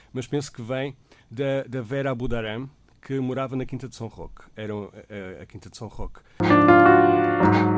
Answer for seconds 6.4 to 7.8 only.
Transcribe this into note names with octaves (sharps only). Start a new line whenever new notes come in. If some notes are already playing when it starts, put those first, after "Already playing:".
Already playing: G#2 F3
D4
F4
F#4
G#2 F#3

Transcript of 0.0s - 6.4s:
mas penso que vem da, da Vera Abudaram, que morava na Quinta de São Roque. Era, a, a Quinta de São Roque